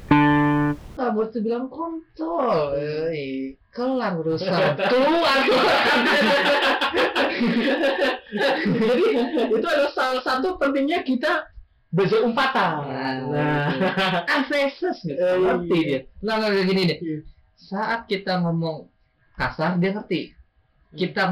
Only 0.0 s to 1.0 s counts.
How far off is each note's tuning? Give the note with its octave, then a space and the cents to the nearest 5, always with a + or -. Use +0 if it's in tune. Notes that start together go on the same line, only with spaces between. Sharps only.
D3 +0 D4 +0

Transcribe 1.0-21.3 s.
nggak mulut tuh bilang kontol? Eh, kelar urusan. Keluar Jadi itu adalah salah satu pentingnya kita belajar umpatan. Nah, Avesus gitu. Eh, Ngerti iya. dia. Nggak kayak gini deh. Iya. Saat kita ngomong kasar dia ngerti. Kita